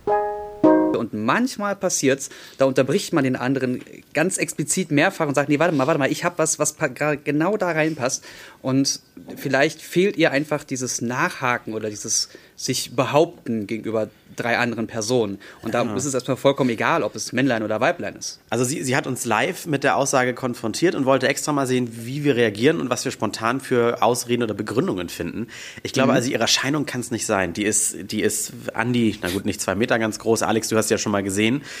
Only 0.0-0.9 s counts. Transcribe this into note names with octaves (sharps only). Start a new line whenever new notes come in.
G#4 D#5 G#5
D#4 F#4 C5